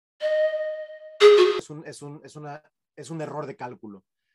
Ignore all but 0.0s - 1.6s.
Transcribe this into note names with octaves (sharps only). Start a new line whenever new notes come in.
D#5
G#4
F#4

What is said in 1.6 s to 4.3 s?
es un, es un, es una, es un error de cálculo.